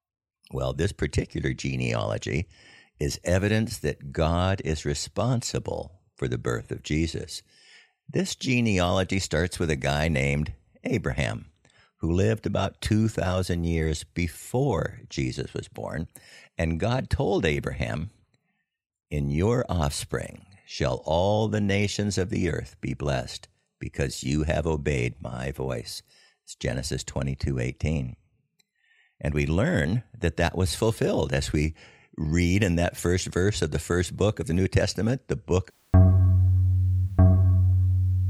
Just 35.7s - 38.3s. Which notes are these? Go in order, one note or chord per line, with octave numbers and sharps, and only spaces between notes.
F#2
F#2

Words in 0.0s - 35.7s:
Well, this particular genealogy is evidence that God is responsible for the birth of Jesus. This genealogy starts with a guy named Abraham, who lived about 2,000 years before Jesus was born. And God told Abraham, In your offspring shall all the nations of the earth be blessed, because you have obeyed my voice. It's Genesis 22 18. And we learn that that was fulfilled as we read in that first verse of the first book of the New Testament, the book